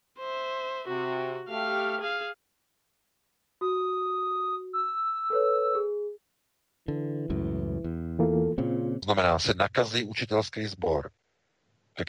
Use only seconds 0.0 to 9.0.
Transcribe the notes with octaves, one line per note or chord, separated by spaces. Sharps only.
C5 E5
C3 F#4
A3 G4 F5 F6
G#4 F5
F#4 D#6
E6
A4 B4 C#5
G#4
D3 E3
C#2 F#2 A2
E2
E3 A#3 F4 A4
A#2 C#3 C4 F4